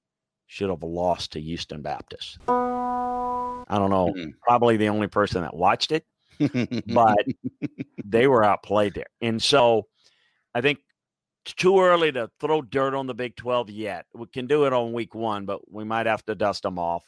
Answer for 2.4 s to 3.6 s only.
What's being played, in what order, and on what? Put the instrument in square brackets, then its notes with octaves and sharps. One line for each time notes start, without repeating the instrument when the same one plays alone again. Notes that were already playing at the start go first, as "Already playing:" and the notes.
[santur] B3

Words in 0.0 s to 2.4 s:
should have lost to Houston Baptist.